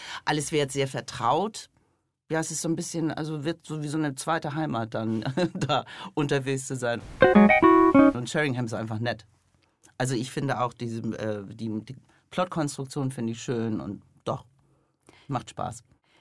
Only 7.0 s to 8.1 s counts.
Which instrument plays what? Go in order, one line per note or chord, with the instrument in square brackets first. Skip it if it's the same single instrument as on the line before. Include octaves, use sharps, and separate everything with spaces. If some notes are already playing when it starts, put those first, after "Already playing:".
[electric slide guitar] F#4 C5
F#3 G#3 G#4
D#5 F#5 G5
E4 F#4
C#4 D#4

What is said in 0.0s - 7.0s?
alles wird sehr vertraut. Ja, es ist so ein bisschen, also wird so wie so eine zweite Heimat dann da unterwegs zu sein.